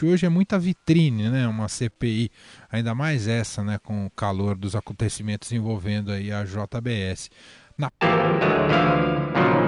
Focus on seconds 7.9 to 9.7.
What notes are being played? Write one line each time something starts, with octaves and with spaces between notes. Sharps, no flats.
G#1 E3 F3 A#3 G4 A5
D2 F#3 G#3 A3
D2 E3 F3 E4 F5
C#2 A#2 D#3 F3 F#3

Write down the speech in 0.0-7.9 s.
hoje é muita vitrine, né? Uma CPI, ainda mais essa, né? Com o calor dos acontecimentos envolvendo aí a JBS. Na